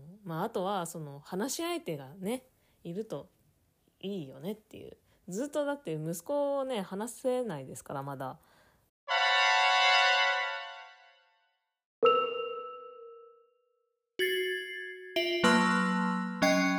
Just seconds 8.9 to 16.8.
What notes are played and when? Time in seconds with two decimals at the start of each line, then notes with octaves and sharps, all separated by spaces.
9.10 C5 C#5 F5 F#5 A5 B5
12.03 A#4 B4 E6 F7
14.19 F#4 G#6 A6 C7
15.16 F4 E5 D7 F#7 G7
15.43 F#3 A#3 B4 A5 C6 E6
16.42 F#3 C#4 D#5 G5 C7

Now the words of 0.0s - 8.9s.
まあ、あとはその話し相手がねいるといいよねっていうずっとだって息子をね話せないですからまだ。